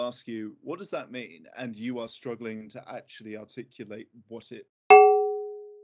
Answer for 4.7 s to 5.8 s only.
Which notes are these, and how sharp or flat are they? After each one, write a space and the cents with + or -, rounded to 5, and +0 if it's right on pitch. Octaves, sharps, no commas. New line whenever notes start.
G#4 +0 F#5 +35